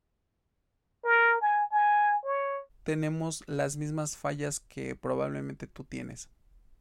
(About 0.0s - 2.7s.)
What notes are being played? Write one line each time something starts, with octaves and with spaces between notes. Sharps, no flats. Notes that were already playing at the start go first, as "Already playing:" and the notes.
A#4
G#5
G#5
C#5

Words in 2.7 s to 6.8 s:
tenemos las mismas fallas que probablemente tú tienes.